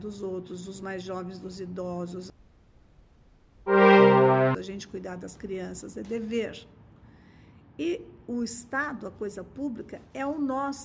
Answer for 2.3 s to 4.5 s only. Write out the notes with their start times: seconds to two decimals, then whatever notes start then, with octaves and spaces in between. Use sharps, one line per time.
3.66 G3 G4 A#4 C5
3.97 C3